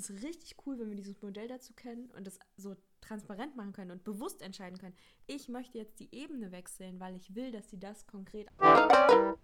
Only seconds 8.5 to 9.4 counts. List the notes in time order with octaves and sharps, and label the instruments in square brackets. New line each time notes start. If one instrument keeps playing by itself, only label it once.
[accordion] D3 E3 G4
[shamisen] E3 A3 D#4 [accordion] F5
[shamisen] C4 F#5 [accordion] C#4 D5
[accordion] G3 [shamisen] E4 A#4 B4